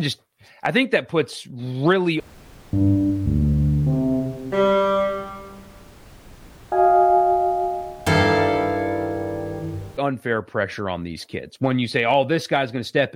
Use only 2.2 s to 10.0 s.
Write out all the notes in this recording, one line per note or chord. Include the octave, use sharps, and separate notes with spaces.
G2
D2
C3
G3
F#4 D#5 F5 G#5
G2 D#3 E4 A4 D5 F5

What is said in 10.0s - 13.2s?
unfair pressure on these kids when you say, "Oh, this guy's going to step